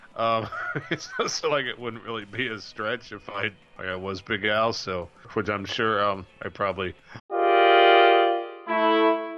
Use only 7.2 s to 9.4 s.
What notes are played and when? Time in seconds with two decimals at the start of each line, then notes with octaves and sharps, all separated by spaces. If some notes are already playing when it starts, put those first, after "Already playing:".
7.33 F4 G4 G#4 A#4 D5 D#5
8.69 A3 E4